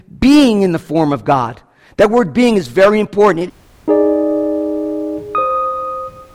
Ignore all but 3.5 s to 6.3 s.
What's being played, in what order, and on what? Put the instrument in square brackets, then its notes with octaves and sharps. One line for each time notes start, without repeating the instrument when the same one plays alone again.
[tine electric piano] D#4 G#4 D5
C5 D#6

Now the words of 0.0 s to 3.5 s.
being in the form of God. That word being is very important.